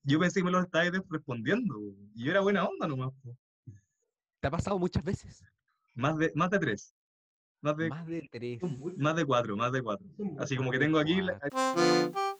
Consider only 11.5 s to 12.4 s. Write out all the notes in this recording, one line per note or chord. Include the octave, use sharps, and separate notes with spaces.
C4
D3 F3 B3
G4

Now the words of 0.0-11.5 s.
Yo pensé que me los estabas respondiendo, y yo era buena onda nomás, pues. ¿Te ha pasado muchas veces? Más de, más de tres. Más de, Más de tres. Más de cuatro, más de cuatro. Así como que tengo aquí, Cuatro.